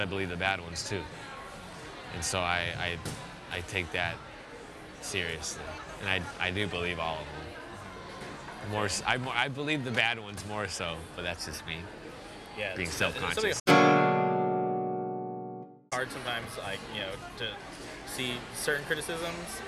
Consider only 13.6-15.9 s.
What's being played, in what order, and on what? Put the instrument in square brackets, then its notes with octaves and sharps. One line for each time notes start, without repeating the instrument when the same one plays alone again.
[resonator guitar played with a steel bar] B2 D3 F#3 G#3 A#3 D4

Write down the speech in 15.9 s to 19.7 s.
hard sometimes, like you know, to see certain criticisms.